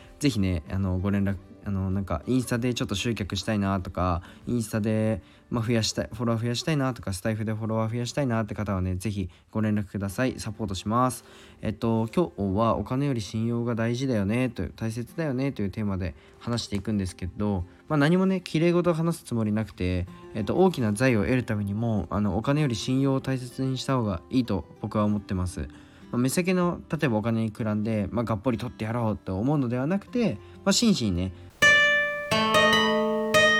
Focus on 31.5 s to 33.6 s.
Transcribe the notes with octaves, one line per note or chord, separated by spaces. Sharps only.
D5
A3
D#5
B5
D#5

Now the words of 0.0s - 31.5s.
ぜひねあのご連絡あのなんかインスタでちょっと集客したいなとかインスタで、まあ、増やしたいフォロワー増やしたいなとかスタイフでフォロワー増やしたいなって方はね是非ご連絡ください。サポートします。えっと今日はお金より信用が大事だよねという大切だよねというテーマで話していくんですけど、まあ、何もねきれい事を話すつもりなくて、えっと、大きな財を得るためにもあのお金より信用を大切にした方がいいと僕は思ってます。ま、目先の例えばお金にくらんで、まあ、がっぽり取ってやろうと思うのではなくて、まあ、真摯にね